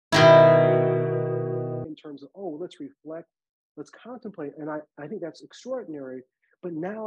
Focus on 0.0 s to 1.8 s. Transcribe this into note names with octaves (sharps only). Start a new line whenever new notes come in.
B2 D#3 E4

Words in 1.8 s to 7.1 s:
in terms of, oh, let's reflect, let's contemplate. And I, I think that's extraordinary. But now